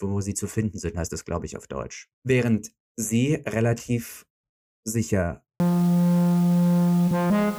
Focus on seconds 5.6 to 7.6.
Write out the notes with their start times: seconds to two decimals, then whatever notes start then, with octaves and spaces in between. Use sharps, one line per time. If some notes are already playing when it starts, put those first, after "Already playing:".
Already playing: F3
7.11 F3
7.30 G#3